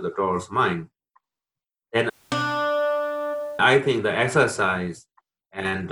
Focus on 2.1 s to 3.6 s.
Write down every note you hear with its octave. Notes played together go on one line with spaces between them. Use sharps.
D4